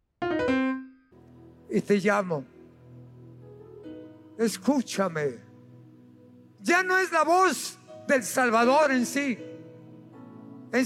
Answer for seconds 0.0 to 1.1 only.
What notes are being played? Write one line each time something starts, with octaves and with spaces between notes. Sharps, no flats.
F4
D#4
B4
C4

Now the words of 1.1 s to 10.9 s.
y te llamo. Escúchame. Ya no es la voz del Salvador en sí. En